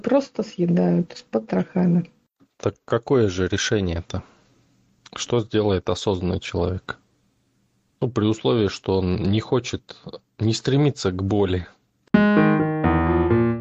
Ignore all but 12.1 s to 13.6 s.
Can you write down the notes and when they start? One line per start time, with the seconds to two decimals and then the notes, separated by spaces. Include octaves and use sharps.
12.14 G#3
12.37 D#3
12.60 D#3
12.84 E2
13.07 F3
13.30 A#2